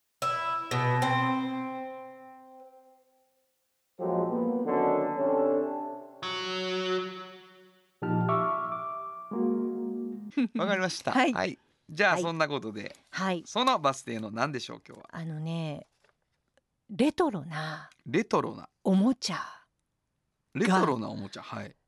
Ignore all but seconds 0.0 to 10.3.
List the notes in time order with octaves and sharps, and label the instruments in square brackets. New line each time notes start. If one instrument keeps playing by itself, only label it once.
[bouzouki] E4
B2
C4
[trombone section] A#1 F3 F#3 G#3 G4 A4
A#3 B3
D3 D#3 F#3 C#4 D#4 A4
C3 C#4 D4 A4
[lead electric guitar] F#3
[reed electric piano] A#2 F3 D#4 G4 A5 F6
E5 C#6 D6 E6 F6
D6
G#3 A#3 F#4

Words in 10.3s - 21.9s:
わかりました。はい。じゃあ、はい。そんなことではい。そのバス停の何でしょう今日は？あのね、レトロなレトロな。おもちゃ、レトロなおもちゃはい。